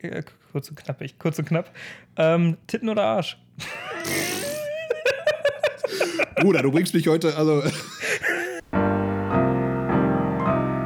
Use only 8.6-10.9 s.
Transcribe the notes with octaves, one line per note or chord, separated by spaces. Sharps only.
G1 G2 G3 A#3
C2 C3 F3 A#3 D#6
F1 F2 C3 D#3 G3
C6
C2 C3 F3 D#4 D#6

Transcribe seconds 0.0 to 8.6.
Äh, kurz und knappig, kurz und knapp. Ähm, Titten oder Arsch? Bruder, du bringst mich heute, also.